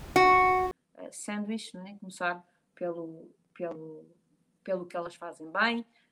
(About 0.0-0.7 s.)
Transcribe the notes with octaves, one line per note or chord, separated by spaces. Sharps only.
F#4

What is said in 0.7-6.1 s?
uh, sandwich, é? começar pelo, pelo, pelo que elas fazem bem, eh,